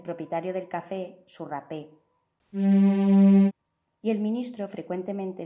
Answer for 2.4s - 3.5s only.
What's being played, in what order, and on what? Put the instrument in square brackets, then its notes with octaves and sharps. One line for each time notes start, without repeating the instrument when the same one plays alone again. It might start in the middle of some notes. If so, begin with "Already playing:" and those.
[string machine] G3